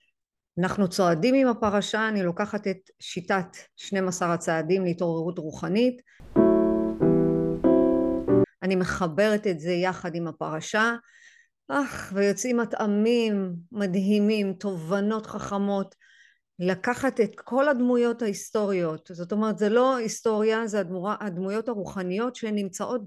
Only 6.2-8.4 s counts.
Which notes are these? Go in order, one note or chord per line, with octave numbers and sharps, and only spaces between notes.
F#3 A3 E4
E3 G3 B3
F#3 C4 E4
B2 G3 D4